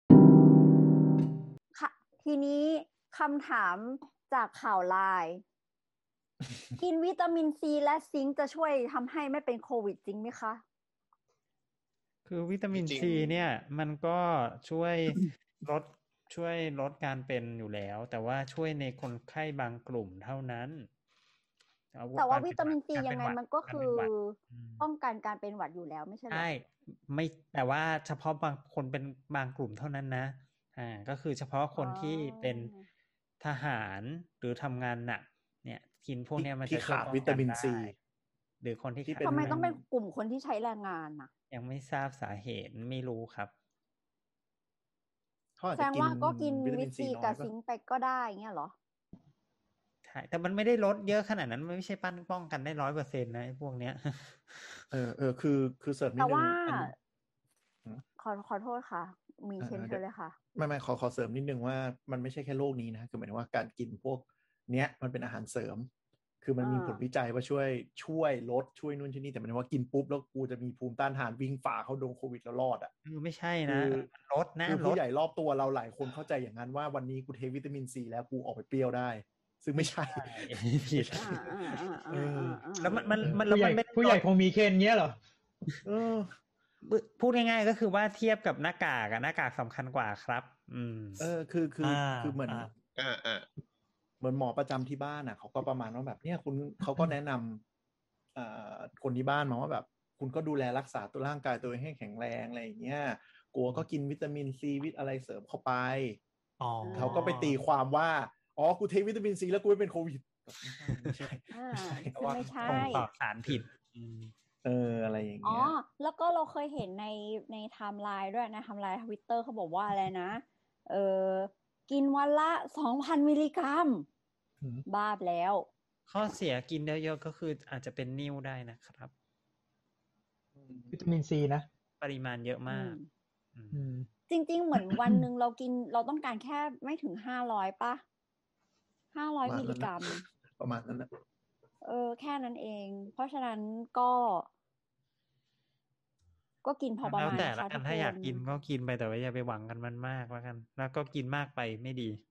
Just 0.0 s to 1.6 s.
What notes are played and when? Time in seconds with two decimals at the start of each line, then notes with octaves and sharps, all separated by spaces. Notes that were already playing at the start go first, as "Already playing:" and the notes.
0.10 C3 D#3 E3 F#3 G3 D4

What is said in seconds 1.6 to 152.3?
ค่ะทีนี้คำถามจากข่าวไลน์ กินวิตามินซีและ zinc จะช่วยทำให้ไม่เป็นโควิดจริงไหมคะ คือวิตามินจริงซีเนี่ย มันก็ช่วยลดช่วยลดการเป็นอยู่แล้ว แต่ว่าช่วยในคนไข้บางกลุ่มเท่านั้นเอแต่ว่าการเป็วิตามินซีกรเป็ยังไงหวัดมันก็คือารเป็นหวัดอืมป้องกันการเป็นหวัดอยู่แล้วไม่ใช่เหรอใช่ไม่แต่ว่าเฉพาะบางคนเป็นบางกลุ่มเท่านั้นนะอ่าก็คือเฉพาะคนที่เป็นทหารหรือทำงานหนักเนี่ยกินพวกเนี้ยมันที่จะช่วยขาดป้องวิตามินกัได้ซีหรือคนที่ที่ขาดเป็นทำไมต้องเป็นกลุ่มคนที่ใช้แรงงานน่ะยังไม่ทราบสาเหตุไม่รู้ครับเขาอาจแสดจะงกินว่าก็กินวิตาวิมินตซีซีน้อยกับป่ะซิงค์ไปก็ได้เงี้ยเหรอใช่แต่มันไม่ได้ลดเยอะขนาดนั้นมันไม่ใช่ปั้นป้องกันได้ร้อยเปอร์เซ็นต์นะไอ้พวกเนี้ยเออเออคือคือเสริมนิแต่ดนึงว่าอันอืมขอขอโทษค่ะมีอ่าเช่นอ่าเชิญเลยค่ะ ไม่ไม่ขอขอเสริมนิดนึงว่ามันไม่ใช่แค่โรคนี้นะ คือหมายถึงว่าการกินพวกเนี้ยมันเป็นอาหารเสริมคือมันมีอ่าผลวิจัยว่าช่วยช่วยลดช่วยนู่นช่วยนี่แต่หมายถึงว่ากินปุ๊บแล้วกูจะมีภูมิต้านทานวิ่งฝ่าเข้าโดนโควิดแล้วรอดอะเออไม่ใช่นะคือมันลดนะคือลผู้ดใหญ่รอบตัวเราหลายคนเข้าใจอย่างนั้นว่าวันนี้กูเทวิตามินซีแล้วกูออกไปเปรี้ยวได้ซึ่งไม่ใช่ผิดอ่าอ่าอ่าเออ่าออ่าแล้วมันมันมันแล้วผู้ใหญ่มันไม่ได้ผู้ใหญ่ลดคงมีเคนเงี้ยเหรอเออพูดง่ายๆก็คือว่าเทียบกับหน้ากากอะหน้ากากสำคัญกว่าครับ อืม เออคือคืออ่าคือเหมือนอ่าอ่าอ่าเหมือนหมอประจำที่บ้านอะเขาก็ประมาณว่าแบบเนี่ยคุณเขาก็แนะนำอ่าคนที่บ้านมาว่าแบบคุณก็ดูแลรักษาตัวร่างกายตัวเองให้แข็งแรงอะไรอย่างเงี้ยกลัวก็กินวิตามินซีวิตอะไรเสริมเข้าไปอ๋อเขาก็ไปตีความว่าอ๋อกูเทวิตามินซีแล้วกูไม่เป็นโควิดไม่ใช่อ่าไม่ใช่ซึ่งไม่ใช่ส่งต่อสารผิดอืมเอออะไรอย่างอ๋อ เงี้ยแล้วก็เราเคยเห็นในในไทม์ไลน์ด้วยนะไทม์ไลน์ทวิตเตอร์เขาบอกว่าอะไรนะเออกินวันละสองพันมิลลิกรัมอืมบ้าไปแล้วข้อเสียกินเยอะๆก็คืออาจจะเป็นนิ่วได้นะครับวิตามินซีนะปริมาณเยอะมาก อืมอืมอืมจริง ๆ เหมือน วันหนึ่งเรากินเราต้องการแค่ไม่ถึงห้าร้อยป่ะห้าร้อยประมาณมิลลิกรัมนั้นประมาณนั้นนะเออแค่นั้นเอง เพราะฉะนั้นก็ก็กินพอประแล้วมาณแต่ละค่ะกัทุนกถ้าอยากคนกินก็กินไปแต่ว่าอย่าไปหวังกันมันมากแล้วกัน แล้วก็กินมากไปไม่ดี